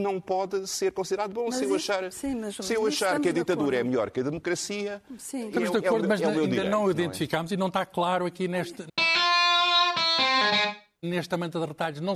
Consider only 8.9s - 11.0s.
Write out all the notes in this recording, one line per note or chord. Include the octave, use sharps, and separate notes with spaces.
E4
F4
E4
C4
G#3
G#3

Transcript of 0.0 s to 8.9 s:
não pode ser considerado bom. Mas se eu achar, sim, mas se eu achar que a estamos de ditadura é melhor que a democracia, Sim. Estamos é, de o- é acordo, o- mas é ainda direito, não o é? identificamos e não está claro aqui neste,